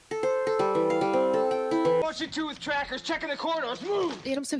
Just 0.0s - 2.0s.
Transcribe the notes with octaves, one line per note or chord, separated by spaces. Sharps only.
A4
C5
A4
G3
E3
F5
G3
C4
A4
G5
E4
E3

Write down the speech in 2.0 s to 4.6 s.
want you two with trackers checking the corridors. Move! Jenom jsem